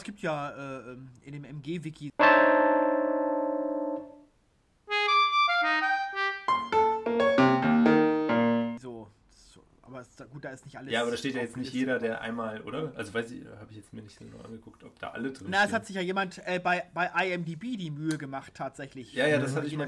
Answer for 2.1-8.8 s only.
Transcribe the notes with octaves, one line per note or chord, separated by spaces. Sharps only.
D4 D#4 C5 C#5 E5 A5
G#4
D6
D6
F5
D#4
G5
G4
C6
A4
A#3
C#5
C3
D#2
D#3
A#2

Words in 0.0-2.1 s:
gibt ja äh, ähm, in dem MG-Wiki